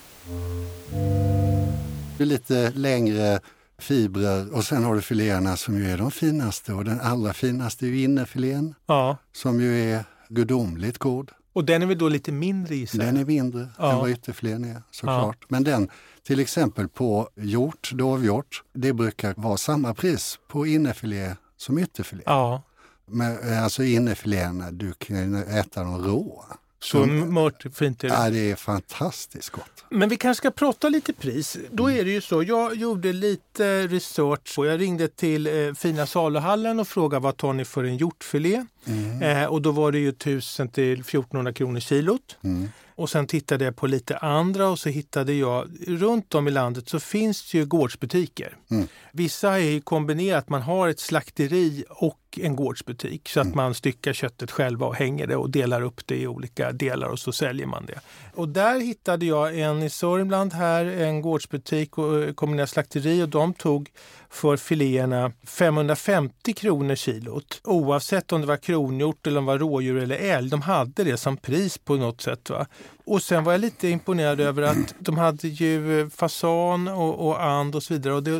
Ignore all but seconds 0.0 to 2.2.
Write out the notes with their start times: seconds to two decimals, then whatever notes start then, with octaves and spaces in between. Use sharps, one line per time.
0.21 F2
0.89 D2 G2